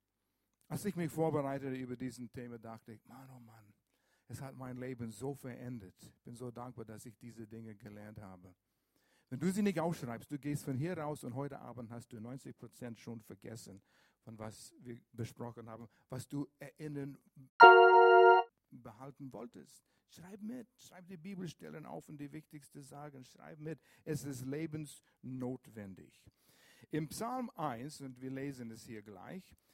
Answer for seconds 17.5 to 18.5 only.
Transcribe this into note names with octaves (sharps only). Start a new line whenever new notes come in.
F#4 A#4 F5 A#5 F6